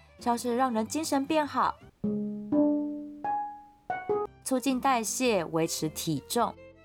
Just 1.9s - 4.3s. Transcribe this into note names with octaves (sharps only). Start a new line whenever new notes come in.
G#3
D4
G#5
F#5
G#4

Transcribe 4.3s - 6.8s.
促进代谢、维持体重，